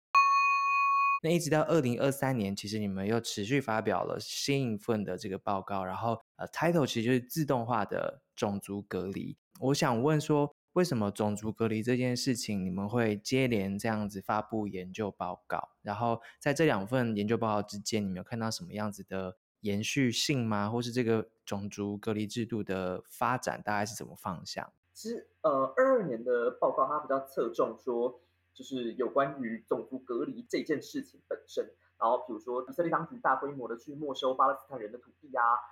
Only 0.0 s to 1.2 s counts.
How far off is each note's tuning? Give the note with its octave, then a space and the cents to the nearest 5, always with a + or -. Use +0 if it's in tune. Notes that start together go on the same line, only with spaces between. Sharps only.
C#6 +0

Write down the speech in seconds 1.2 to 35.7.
那一直到二零二三年，其实你们又持续发表了新一份的这个报告，然后呃，title 其实就是自动化的种族隔离。我想问说。为什么种族隔离这件事情，你们会接连这样子发布研究报告？然后在这两份研究报告之间，你们有看到什么样子的延续性吗？或是这个种族隔离制度的发展大概是怎么方向？其实，呃，二二年的报告它比较侧重说，就是有关于种族隔离这件事情本身。然后，比如说以色列当局大规模的去没收巴勒斯坦人的土地啊，